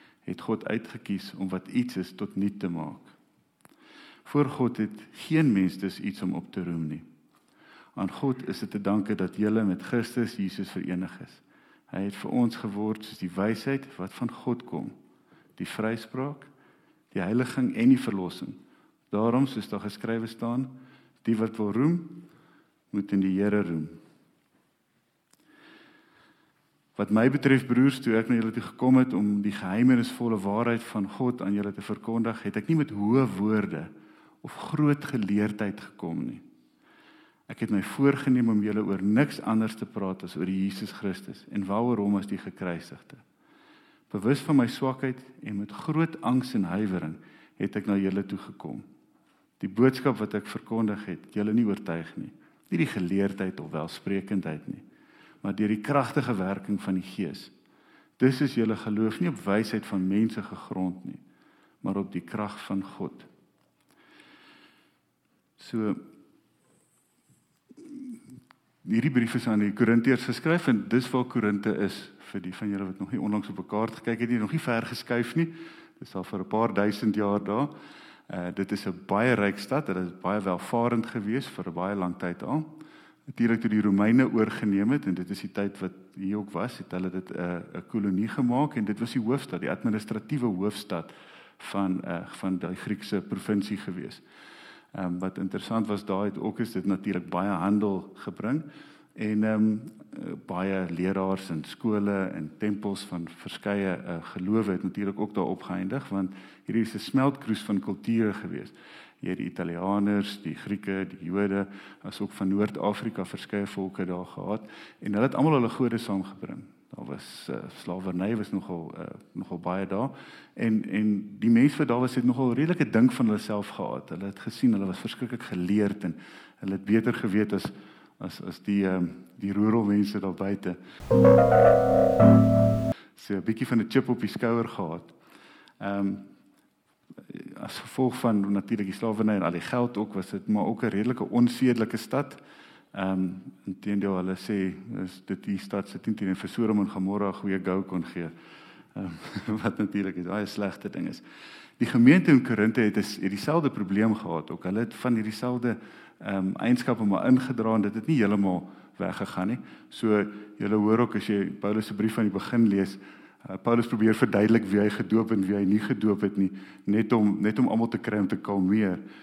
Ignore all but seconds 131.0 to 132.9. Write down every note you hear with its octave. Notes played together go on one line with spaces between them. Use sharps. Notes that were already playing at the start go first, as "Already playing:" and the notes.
A#2 G3 C4 A#4 C5
B4 C#5
D#5 F5
E5 F#5
D5 E5
A2 F#3 A3 C4 D5 E5